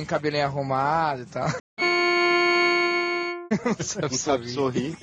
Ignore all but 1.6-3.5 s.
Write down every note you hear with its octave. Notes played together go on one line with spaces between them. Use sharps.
F4 C#7